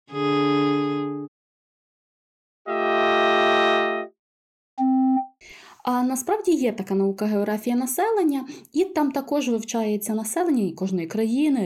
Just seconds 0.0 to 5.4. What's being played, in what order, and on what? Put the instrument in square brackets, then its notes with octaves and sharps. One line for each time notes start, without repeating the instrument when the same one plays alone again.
[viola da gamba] D3 G#4
[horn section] A3 F4 G4 D#5 E5
[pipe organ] C4